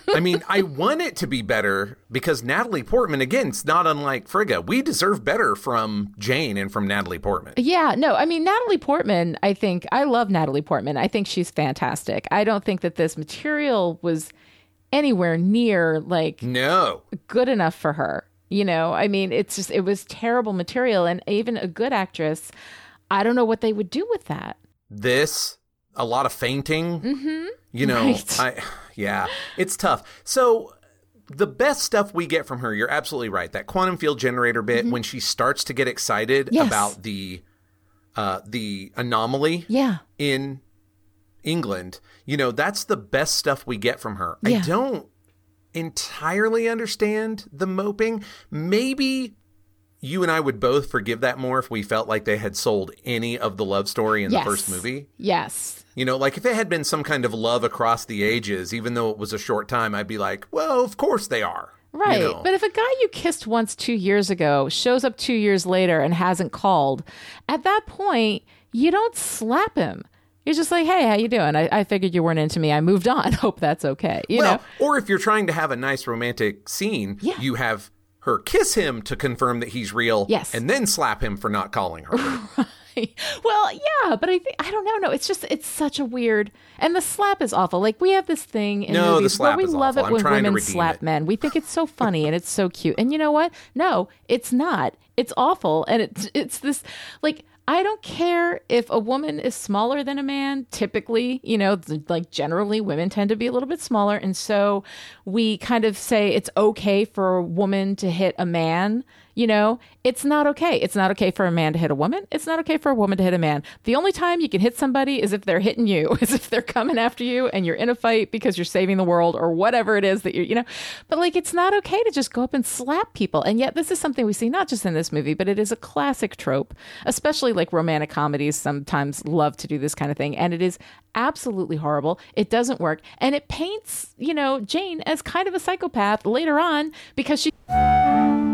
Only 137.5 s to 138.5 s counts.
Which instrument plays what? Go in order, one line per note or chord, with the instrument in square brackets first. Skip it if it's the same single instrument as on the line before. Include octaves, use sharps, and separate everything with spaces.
[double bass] D2 [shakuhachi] F#5
[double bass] A3 D4